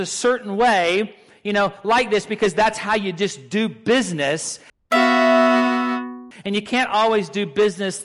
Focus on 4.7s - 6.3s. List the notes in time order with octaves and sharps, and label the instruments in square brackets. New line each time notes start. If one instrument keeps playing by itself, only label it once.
[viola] B3 F#4 [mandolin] E5 F5